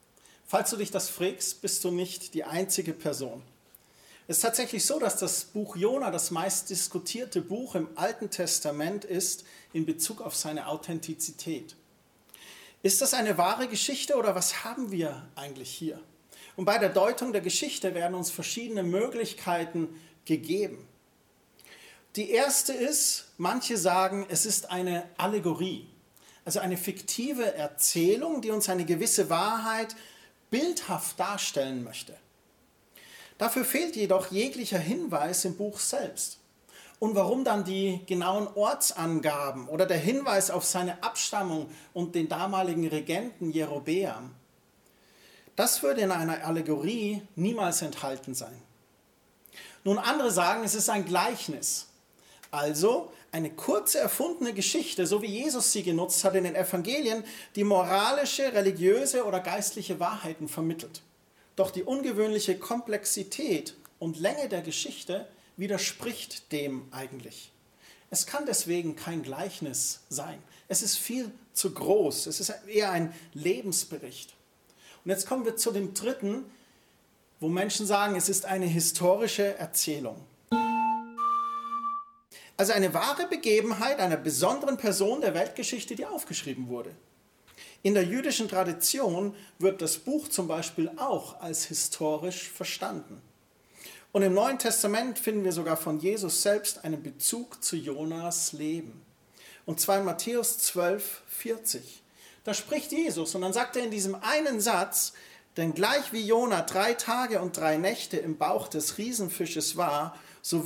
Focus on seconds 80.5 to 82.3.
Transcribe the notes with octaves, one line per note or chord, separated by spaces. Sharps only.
A#3 A5
D6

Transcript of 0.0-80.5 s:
Falls du dich das fragst, bist du nicht die einzige Person. Es ist tatsächlich so, dass das Buch Jona das meist diskutierte Buch im Alten Testament ist in Bezug auf seine Authentizität. Ist das eine wahre Geschichte oder was haben wir eigentlich hier? Und bei der Deutung der Geschichte werden uns verschiedene Möglichkeiten gegeben. Die erste ist, manche sagen, es ist eine Allegorie, also eine fiktive Erzählung, die uns eine gewisse Wahrheit bildhaft darstellen möchte. Dafür fehlt jedoch jeglicher Hinweis im Buch selbst. Und warum dann die genauen Ortsangaben oder der Hinweis auf seine Abstammung und den damaligen Regenten Jerobeam? Das würde in einer Allegorie niemals enthalten sein. Nun, andere sagen, es ist ein Gleichnis. Also eine kurze erfundene Geschichte, so wie Jesus sie genutzt hat in den Evangelien, die moralische, religiöse oder geistliche Wahrheiten vermittelt. Doch die ungewöhnliche Komplexität und Länge der Geschichte widerspricht dem eigentlich. Es kann deswegen kein Gleichnis sein. Es ist viel zu groß. Es ist eher ein Lebensbericht. Und jetzt kommen wir zu dem dritten, wo Menschen sagen, es ist eine historische Erzählung.